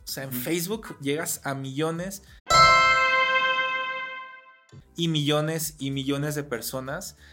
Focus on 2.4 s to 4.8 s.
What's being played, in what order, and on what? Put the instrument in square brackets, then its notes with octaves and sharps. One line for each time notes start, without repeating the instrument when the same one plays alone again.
[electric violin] C5 [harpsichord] E5 C6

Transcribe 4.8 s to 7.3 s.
y millones y millones de personas,